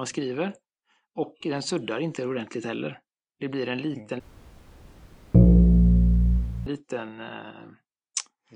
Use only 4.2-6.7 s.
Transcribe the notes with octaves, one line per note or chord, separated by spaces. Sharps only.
A#1